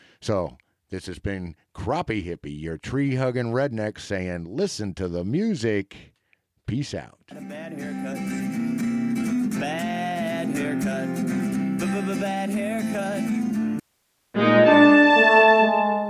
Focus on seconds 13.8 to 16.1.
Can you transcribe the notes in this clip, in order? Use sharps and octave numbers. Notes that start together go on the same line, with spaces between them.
A#2 G#3 D#4
D4 A5
A3
G#3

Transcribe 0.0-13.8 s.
So, this has been Crappie Hippie, your tree hugging redneck, saying, Listen to the music. Peace out. A bad haircut. Bad haircut. Bad haircut.